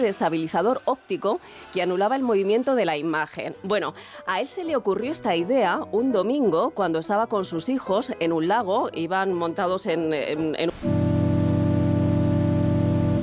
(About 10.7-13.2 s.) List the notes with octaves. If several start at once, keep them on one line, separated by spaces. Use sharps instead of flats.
G2 B2 E3 D4